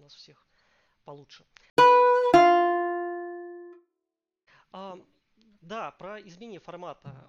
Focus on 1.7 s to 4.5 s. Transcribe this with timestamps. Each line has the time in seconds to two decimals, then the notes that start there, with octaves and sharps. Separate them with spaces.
1.78 B4
2.34 F4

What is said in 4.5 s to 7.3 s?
А, да, про изменение формата.